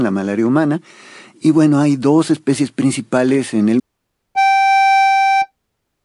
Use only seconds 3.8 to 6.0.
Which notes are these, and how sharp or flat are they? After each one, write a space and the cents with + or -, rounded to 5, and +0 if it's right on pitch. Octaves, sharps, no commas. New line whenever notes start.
G5 -10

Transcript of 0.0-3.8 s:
la malaria humana. Y bueno, hay dos especies principales en el